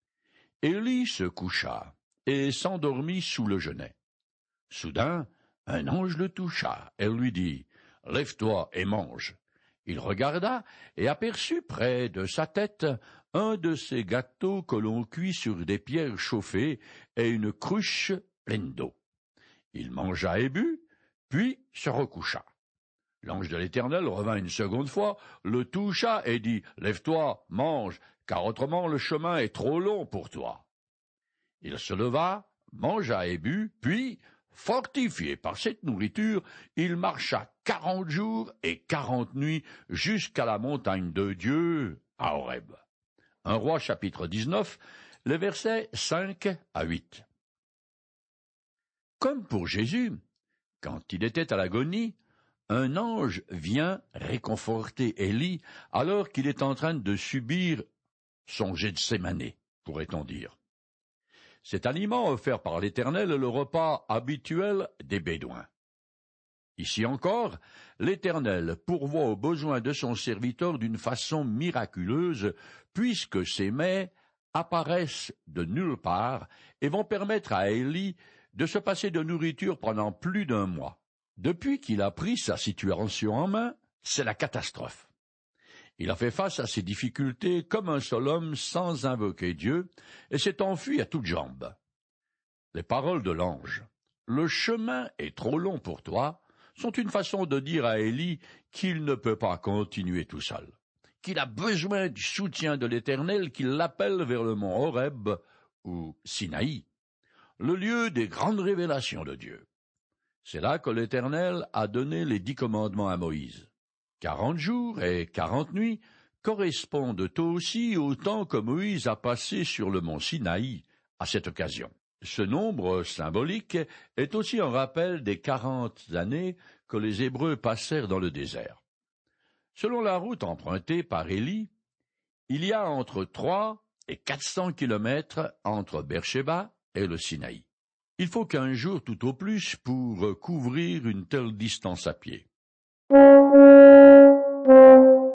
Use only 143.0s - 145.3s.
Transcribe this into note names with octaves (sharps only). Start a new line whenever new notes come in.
C#4
C#4
C4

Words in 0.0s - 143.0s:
Élie se coucha et s'endormit sous le genêt. Soudain, un ange le toucha et lui dit, Lève-toi et mange. Il regarda et aperçut près de sa tête un de ces gâteaux que l'on cuit sur des pierres chauffées et une cruche pleine d'eau. Il mangea et but, puis se recoucha. L'ange de l'Éternel revint une seconde fois, le toucha et dit, Lève-toi, mange, car autrement le chemin est trop long pour toi. Il se leva, mangea et but, puis Fortifié par cette nourriture, il marcha quarante jours et quarante nuits jusqu'à la montagne de Dieu, à Horeb. Un roi chapitre 19, les versets 5 à 8. Comme pour Jésus, quand il était à l'agonie, un ange vient réconforter Élie alors qu'il est en train de subir son jet de pourrait-on dire. Cet aliment offert par l'Éternel est le repas habituel des Bédouins. Ici encore, l'Éternel pourvoit aux besoins de son serviteur d'une façon miraculeuse, puisque ces mets apparaissent de nulle part et vont permettre à Élie de se passer de nourriture pendant plus d'un mois. Depuis qu'il a pris sa situation en main, c'est la catastrophe. Il a fait face à ses difficultés comme un seul homme sans invoquer Dieu, et s'est enfui à toutes jambes. Les paroles de l'ange, le chemin est trop long pour toi, sont une façon de dire à Élie qu'il ne peut pas continuer tout seul, qu'il a besoin du soutien de l'Éternel qui l'appelle vers le mont Horeb ou Sinaï, le lieu des grandes révélations de Dieu. C'est là que l'Éternel a donné les dix commandements à Moïse. Quarante jours et quarante nuits correspondent aussi au temps que Moïse a passé sur le mont Sinaï à cette occasion. Ce nombre symbolique est aussi un rappel des quarante années que les Hébreux passèrent dans le désert. Selon la route empruntée par Élie, il y a entre trois et quatre cents kilomètres entre Beersheba et le Sinaï. Il faut qu'un jour tout au plus pour couvrir une telle distance à pied.